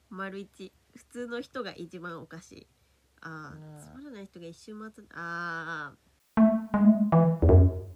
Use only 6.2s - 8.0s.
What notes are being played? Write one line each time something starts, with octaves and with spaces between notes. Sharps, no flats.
A3
G#3
A3
G#3
E3
E2
F#2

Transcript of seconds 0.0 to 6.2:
丸1普通の人が一番おかしい。あうんあつまらない人が一周回った。ああ